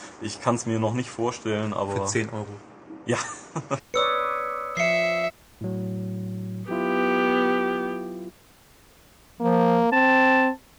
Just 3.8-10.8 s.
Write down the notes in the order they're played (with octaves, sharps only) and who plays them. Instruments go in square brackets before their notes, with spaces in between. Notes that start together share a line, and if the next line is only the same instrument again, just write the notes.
[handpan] B4 C#5 D5 [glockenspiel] D#6 E6 C#7
[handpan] F3 [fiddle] E5 [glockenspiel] C7 C#7
[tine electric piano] A2 F#3
[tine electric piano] F#3 E4 F4 [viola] B3 G4
[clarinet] F3 [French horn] A#3
[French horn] C4 [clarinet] A5